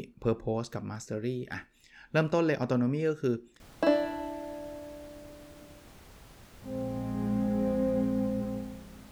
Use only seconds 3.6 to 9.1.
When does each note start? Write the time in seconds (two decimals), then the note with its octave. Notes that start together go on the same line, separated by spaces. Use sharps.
3.83 D4 E4
6.62 A#1 G#3 C4